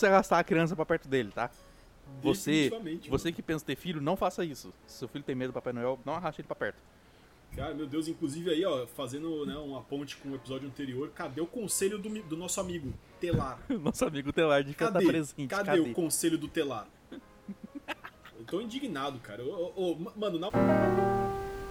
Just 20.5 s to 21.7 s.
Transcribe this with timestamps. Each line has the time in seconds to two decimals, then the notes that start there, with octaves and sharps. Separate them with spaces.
20.53 A#2 G3 C4
20.69 D#4
20.82 F#4
20.97 G4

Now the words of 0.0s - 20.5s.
você arrastar a criança pra perto dele, tá? Você, você que pensa ter filho, não faça isso. Se seu filho tem medo do Papai Noel, não arraste ele pra perto. Cara, meu Deus, inclusive aí, ó, fazendo né, uma ponte com o episódio anterior, cadê o conselho do, do nosso amigo, Telar? Nosso amigo Telar de estar Cadê? presente. Cadê, Cadê? o conselho do Telar? Eu tô indignado, cara. Ô, ô, ma- mano, na